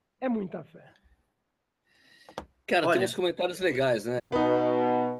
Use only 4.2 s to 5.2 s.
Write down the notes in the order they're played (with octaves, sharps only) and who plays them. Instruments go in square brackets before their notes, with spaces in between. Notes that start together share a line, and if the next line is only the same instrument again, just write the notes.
[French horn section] B2 [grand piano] B3 D#4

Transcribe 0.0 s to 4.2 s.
É muita fé. Cara, Olha, tem uns comentários legais, né?